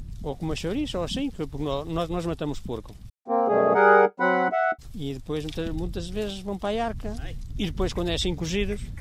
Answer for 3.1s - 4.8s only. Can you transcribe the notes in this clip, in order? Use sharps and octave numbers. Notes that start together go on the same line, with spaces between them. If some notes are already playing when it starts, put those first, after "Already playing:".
A#3 C4
F#2 B2 G3 A3 G#4
G3 G#4 A#4 F#5
F#3 C4 F#5 B5
E5 F#5